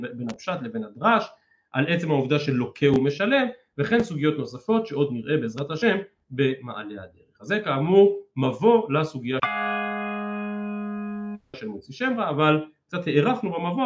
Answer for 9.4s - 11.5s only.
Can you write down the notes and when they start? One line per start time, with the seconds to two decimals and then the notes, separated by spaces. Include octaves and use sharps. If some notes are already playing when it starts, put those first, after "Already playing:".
9.43 G#3 G#4 F5 F#5 D6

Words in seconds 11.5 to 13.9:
של מוציא שם רע, אבל קצת הארכנו במבוא,